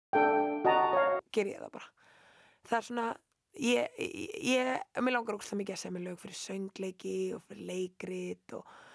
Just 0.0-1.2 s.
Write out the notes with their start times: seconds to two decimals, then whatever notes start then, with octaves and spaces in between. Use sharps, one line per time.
0.13 D4 A4 F5 G5
0.65 F#4 D#5 A5 A#5
0.93 C#5 F5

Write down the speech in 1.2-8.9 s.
ger ég það bara. Það er svona ég, ég, ég mér langar ógst það mikið að semja lög fyrir söngleiki og fyrir leikrit og